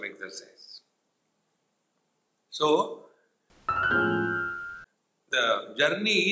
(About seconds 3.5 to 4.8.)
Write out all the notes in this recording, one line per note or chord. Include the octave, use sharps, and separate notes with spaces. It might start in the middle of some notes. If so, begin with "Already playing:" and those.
E6
F6
F#6
A2 F3 G#3 C#4 F6 G6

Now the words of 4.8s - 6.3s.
the journey